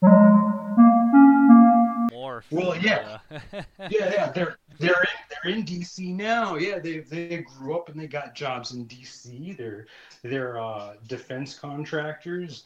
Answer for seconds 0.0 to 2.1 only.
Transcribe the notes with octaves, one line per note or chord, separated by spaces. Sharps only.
F#3
G#3
A#3
C#4
A#3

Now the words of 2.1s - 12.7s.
Moore. Well, yeah, uh... yeah, yeah. They're they're in, they're in DC now. Yeah, they they grew up and they got jobs in DC. They're they're uh, defense contractors.